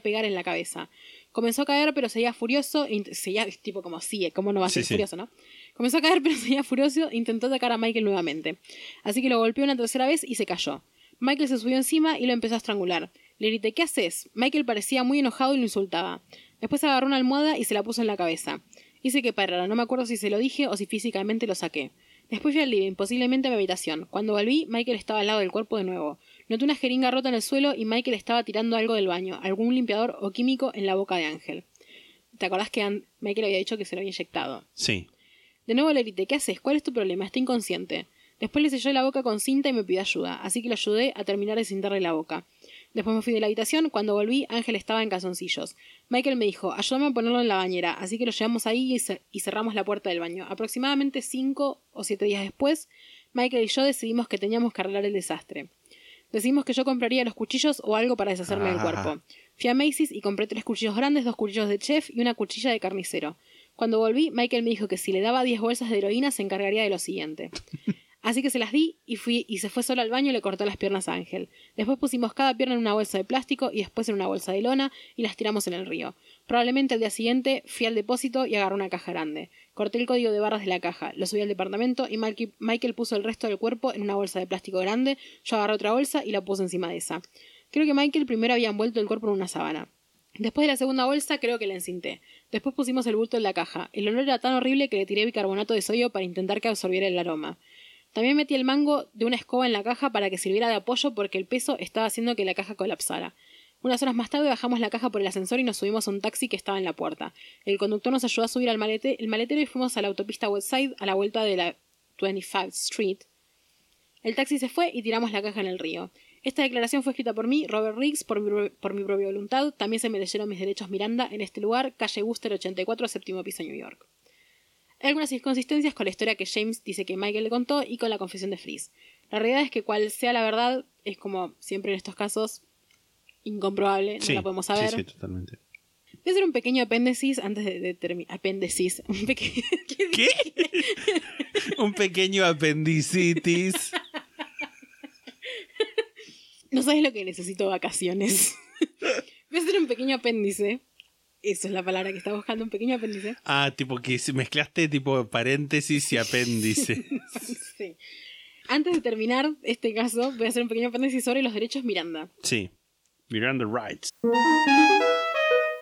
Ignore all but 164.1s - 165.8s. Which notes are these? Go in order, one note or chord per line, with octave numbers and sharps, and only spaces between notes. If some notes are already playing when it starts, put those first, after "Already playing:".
A#3
B3 A#5
E4
D#4
C#4 G#5
D#4
G4
B4 E5
C#5 D#5
B4